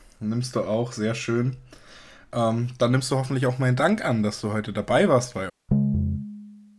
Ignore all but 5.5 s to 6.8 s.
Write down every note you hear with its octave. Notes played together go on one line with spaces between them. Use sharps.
C#3 G#3
F2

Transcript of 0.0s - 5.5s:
Nimmst du auch, sehr schön. Ähm, dann nimmst du hoffentlich auch meinen Dank an, dass du heute dabei warst bei